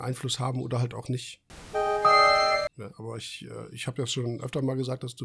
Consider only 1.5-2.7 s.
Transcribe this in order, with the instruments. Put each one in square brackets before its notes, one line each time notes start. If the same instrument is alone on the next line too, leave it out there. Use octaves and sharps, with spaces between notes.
[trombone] G#4 [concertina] D#5 G5
[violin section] D5 C7 [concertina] D#5 G5 E6 [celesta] D#6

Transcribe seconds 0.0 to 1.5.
Einfluss haben oder halt auch nicht.